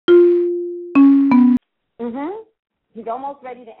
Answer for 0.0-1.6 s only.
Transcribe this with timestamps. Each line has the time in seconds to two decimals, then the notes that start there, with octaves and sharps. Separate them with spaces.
0.08 F4
0.95 C#4
1.32 B3